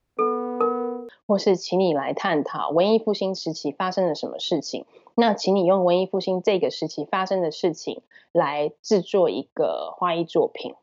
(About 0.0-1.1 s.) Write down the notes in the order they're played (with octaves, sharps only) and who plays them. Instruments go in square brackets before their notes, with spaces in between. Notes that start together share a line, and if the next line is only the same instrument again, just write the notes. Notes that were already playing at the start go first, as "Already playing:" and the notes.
[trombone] B3 [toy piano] A4
[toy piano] A#4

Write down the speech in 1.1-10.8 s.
或是请你来探讨文艺复兴时期发生了什么事情。那请你用文艺复兴这个时期发生的事情来制作一个花艺作品。